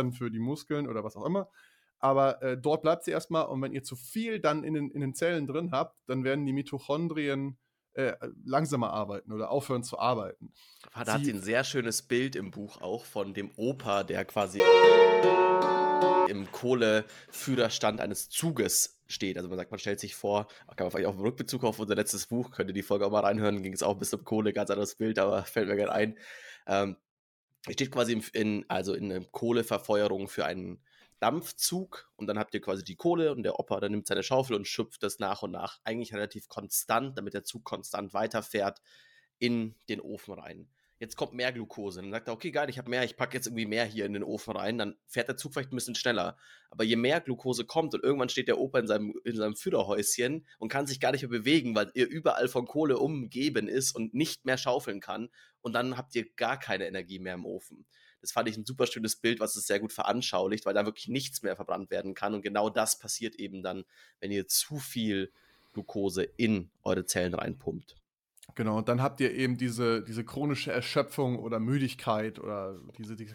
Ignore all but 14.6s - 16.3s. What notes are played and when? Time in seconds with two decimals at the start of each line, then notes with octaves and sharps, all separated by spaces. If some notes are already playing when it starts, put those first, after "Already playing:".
Already playing: F#3 A#4
14.84 A3
15.23 F#3
15.62 D4
16.01 F#3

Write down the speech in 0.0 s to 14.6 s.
dann für die Muskeln oder was auch immer aber äh, dort bleibt sie erstmal und wenn ihr zu viel dann in den, in den Zellen drin habt, dann werden die Mitochondrien äh, langsamer arbeiten oder aufhören zu arbeiten. Da hat sie ein sehr schönes Bild im Buch auch von dem Opa, der quasi